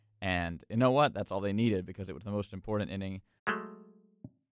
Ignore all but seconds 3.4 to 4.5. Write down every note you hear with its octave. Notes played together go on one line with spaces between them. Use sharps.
F#3 G#3 A3